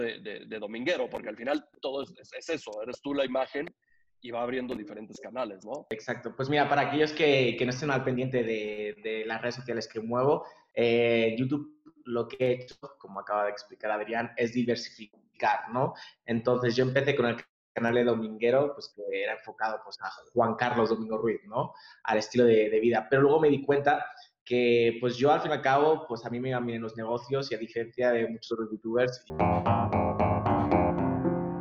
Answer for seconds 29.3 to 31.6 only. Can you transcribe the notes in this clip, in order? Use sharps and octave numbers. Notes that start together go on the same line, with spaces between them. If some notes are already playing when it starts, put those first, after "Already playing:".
Already playing: D#2
F2 G#2 F3
G#1 G2 A#2
G#1 F2 G#2
G#1 F2 G#2
D2 G2 A#2
F2 G#2 F3
G2 C3
F3